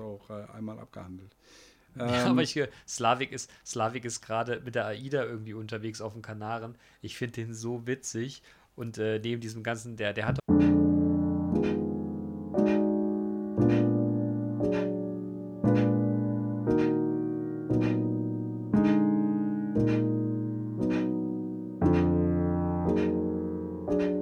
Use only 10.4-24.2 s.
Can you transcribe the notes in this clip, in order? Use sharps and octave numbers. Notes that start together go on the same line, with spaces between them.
F2 D3 G#3 D4
D#3 G#3 B3 F4 G#4
G#3 D#4 F#4 D5
A#2 G#3 B3 D4 F4
F#3 D4 G#4 D5
A#2 G#3 D4 F4 B4
D#3 A#3 D#4 F#4 A#4
A#2 F#3 B3 D#4
D3 G#3 D#4
A#2 G#3 D#4 A#4
F#3 B3 D#4
F2 D3 F3
F#3 A#3 D#4 G#4
F#3 D4 G#4 D5